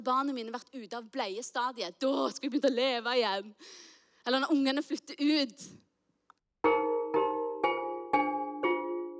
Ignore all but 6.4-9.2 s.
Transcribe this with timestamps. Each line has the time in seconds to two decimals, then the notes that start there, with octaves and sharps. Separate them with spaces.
6.64 D#4 G#4 A#4 C5 A#5
7.14 D#4 G4 A#4 C5 A#5
7.64 F4 G#4 C5 G#5
8.13 D4 G#4 C5 G#5
8.63 F4 G#4 C5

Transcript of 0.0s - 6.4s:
barna mine vært ute av bleiestadiet, da skulle jeg begynt å leve igjen. Eller når ungene flytter ut,